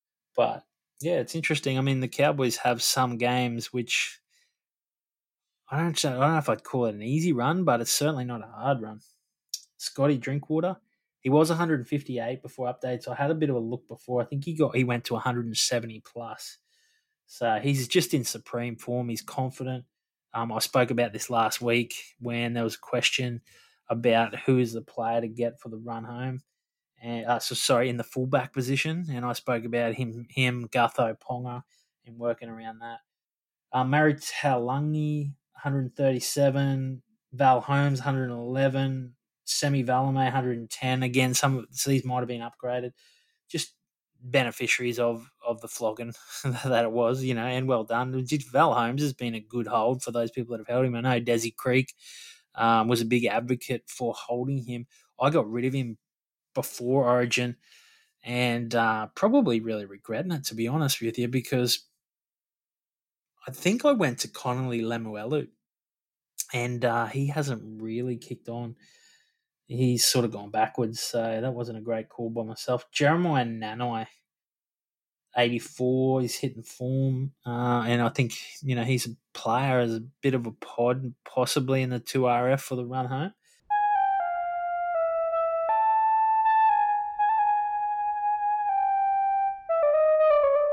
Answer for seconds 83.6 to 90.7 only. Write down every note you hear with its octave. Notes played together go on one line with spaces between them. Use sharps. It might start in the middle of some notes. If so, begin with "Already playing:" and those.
G#5
G5
F5
E5
E5
A5
A5
G#5
G#5
A5
G#5
G5
E5
D5
D#5
D#5
D5
C#5
D5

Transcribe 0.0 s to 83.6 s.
But yeah, it's interesting. I mean, the Cowboys have some games which I don't, I don't know if I'd call it an easy run, but it's certainly not a hard run. Scotty Drinkwater, he was 158 before update, so I had a bit of a look before. I think he got he went to 170 plus. So he's just in supreme form. He's confident. Um, I spoke about this last week when there was a question about who is the player to get for the run home, and uh, so sorry in the fullback position, and I spoke about him, him Gutho Ponga, and working around that. Uh, Murray Taulagi, 137, Val Holmes, 111, Semi Valemei, 110. Again, some of these might have been upgraded. Beneficiaries of of the flogging that it was, you know, and well done. Val Holmes has been a good hold for those people that have held him. I know Desi Creek um, was a big advocate for holding him. I got rid of him before Origin and uh, probably really regretting it, to be honest with you, because I think I went to Connelly Lemuelu and uh, he hasn't really kicked on he's sort of gone backwards. So that wasn't a great call by myself. Jeremiah Nanai, 84, he's hitting form. Uh, and I think, you know, he's a player as a bit of a pod, possibly in the 2RF for the run home.